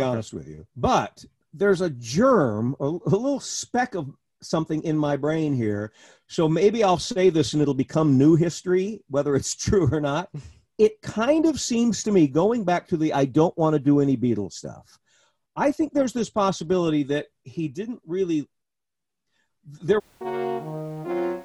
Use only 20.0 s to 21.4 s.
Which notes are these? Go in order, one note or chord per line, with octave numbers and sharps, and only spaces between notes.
C#3 A#3 F#4
D#3
F#2 F#3 C4 F4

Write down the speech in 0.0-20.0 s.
honest with you, but there's a germ, a, a little speck of something in my brain here. So maybe I'll say this and it'll become new history, whether it's true or not. It kind of seems to me, going back to the I don't want to do any Beatles stuff. I think there's this possibility that he didn't really. There